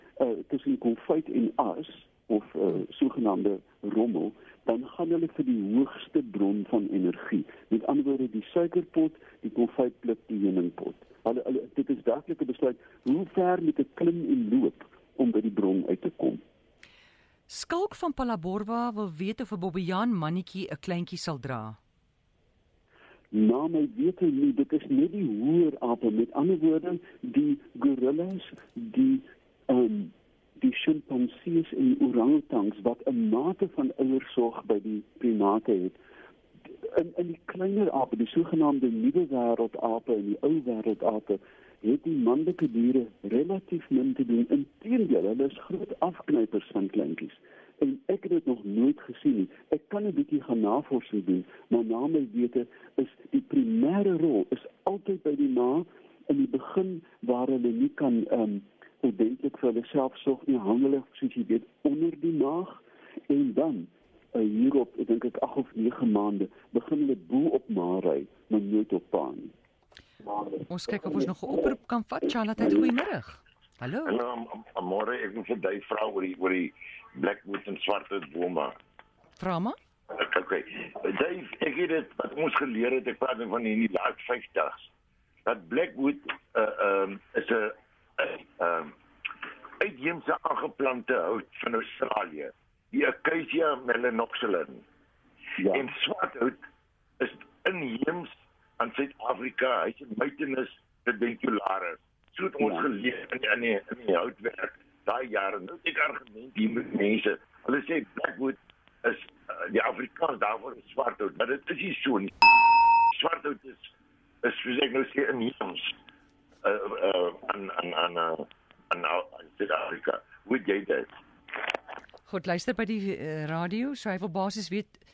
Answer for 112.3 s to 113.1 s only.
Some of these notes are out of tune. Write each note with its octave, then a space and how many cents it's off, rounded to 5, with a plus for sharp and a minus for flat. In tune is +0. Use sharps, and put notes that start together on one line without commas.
A#5 -10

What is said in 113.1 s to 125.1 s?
Swarthout is is soos ek nou sê inheems uh uh aan aan aan aan aan Suid-Afrika. Hoe jy dit? Goed, luister by die uh, radio, so hy wil basies weet